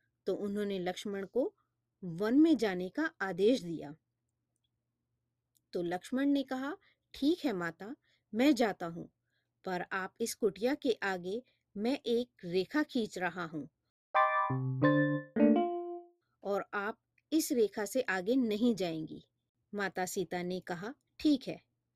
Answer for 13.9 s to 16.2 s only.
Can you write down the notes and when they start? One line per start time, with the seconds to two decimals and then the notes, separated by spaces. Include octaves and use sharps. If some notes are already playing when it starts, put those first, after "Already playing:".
14.14 D#5 G5 B5 C6 D6 A6
14.50 C3
14.82 D3 D4 C5 A6
15.36 A3 A#3 D4
15.56 F4